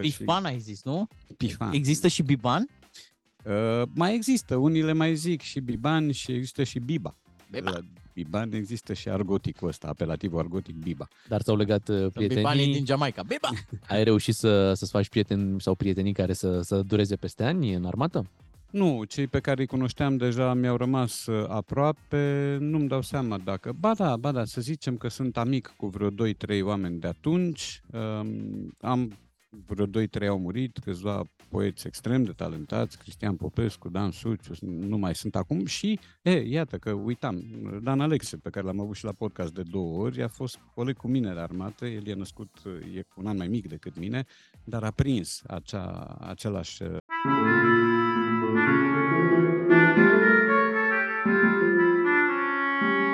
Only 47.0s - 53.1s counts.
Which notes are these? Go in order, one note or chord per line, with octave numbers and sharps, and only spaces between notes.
E4
C#3 E4
A2
F4
A#2
E4
A#2
A#2
A2
A#2 D4
C#3 C#4
D3
D3
E3
F3
E3
F3
F3
E3 D4
F3
G3 F4
A3
A#4
C#5
A4
G4
A4
G3 F4
G3
F3
E4
D4
C#4
G3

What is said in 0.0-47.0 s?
Pifan și... ai zis, nu? Pifan. Există și Biban? Uh, mai există, unii le mai zic și Biban și există și Biba. Biba. La Biban există și argoticul ăsta, apelativul argotic Biba. Dar ți-au legat uh, prietenii... Biban e din Jamaica, Biba! Ai reușit să, să-ți faci prieteni sau prietenii care să, să dureze peste ani în armată? Nu, cei pe care îi cunoșteam deja mi-au rămas uh, aproape, nu-mi dau seama dacă... Ba da, ba da, să zicem că sunt amic cu vreo 2-3 oameni de atunci. Um, am vreo 2-3 au murit, câțiva poeți extrem de talentați, Cristian Popescu, Dan Suciu, nu mai sunt acum și, e, iată că uitam, Dan Alexe, pe care l-am avut și la podcast de două ori, a fost coleg cu mine de armată, el e născut, e un an mai mic decât mine, dar a prins acea, același,